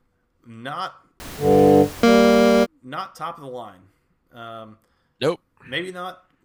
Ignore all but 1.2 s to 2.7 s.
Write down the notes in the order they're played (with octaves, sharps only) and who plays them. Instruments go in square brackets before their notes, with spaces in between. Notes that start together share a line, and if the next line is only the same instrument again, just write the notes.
[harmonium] G2 D3
[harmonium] G3 [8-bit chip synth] A#3